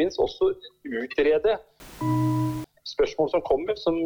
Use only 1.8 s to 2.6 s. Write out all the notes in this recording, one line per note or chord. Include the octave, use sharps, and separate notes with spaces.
B2 D#4 B5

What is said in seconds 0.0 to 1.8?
minst også utrede